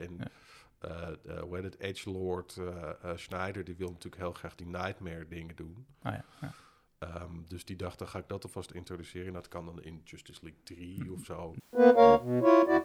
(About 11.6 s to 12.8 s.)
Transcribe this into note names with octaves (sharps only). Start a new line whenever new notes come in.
A#3 B3 B4
D2 A#3 A#4 C#5 F5
B2
E4 F4 C#5
D2 E4 F#4 D5